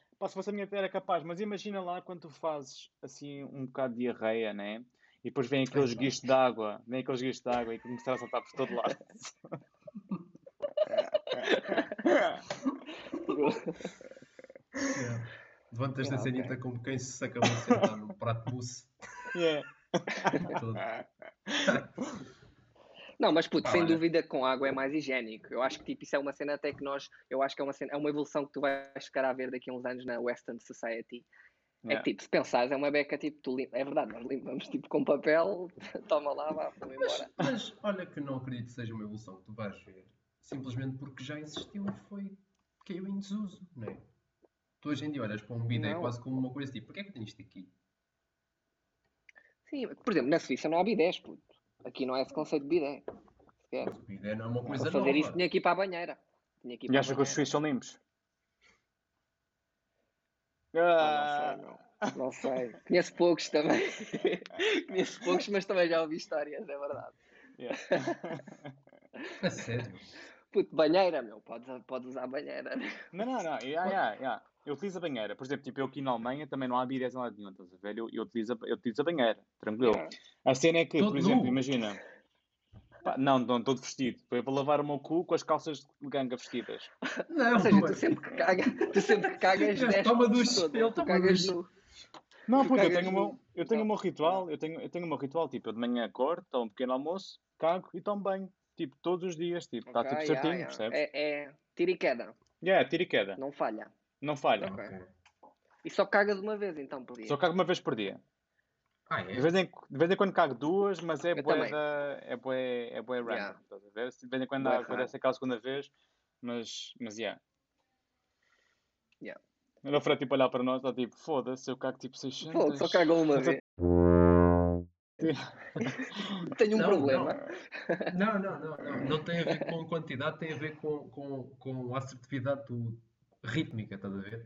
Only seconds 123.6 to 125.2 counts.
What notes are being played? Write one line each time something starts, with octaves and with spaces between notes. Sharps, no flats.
F2